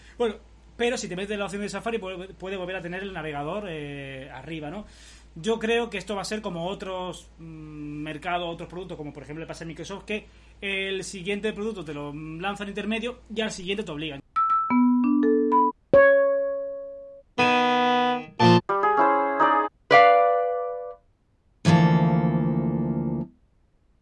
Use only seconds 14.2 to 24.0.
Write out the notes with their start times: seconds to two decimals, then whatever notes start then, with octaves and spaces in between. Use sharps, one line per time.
14.36 E6
14.50 E6
14.70 B3
15.04 D4
15.23 A4
15.52 B5
15.94 C#5
17.38 D#3 B3 G#5
18.40 A#2 F3 F4 A5
18.69 G3
18.83 G#4
18.97 C#4 E4 C5
19.39 D#4 G#4 D5
19.91 B4 D5 F5
21.65 D2 E3 F3 A#3 A4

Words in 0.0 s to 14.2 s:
Bueno, pero si te metes en la opción de Safari puede, puede volver a tener el navegador eh, arriba, ¿no? Yo creo que esto va a ser como otros mm, mercados, otros productos, como por ejemplo le pasa a Microsoft, que el siguiente producto te lo lanzan intermedio y al siguiente te obligan.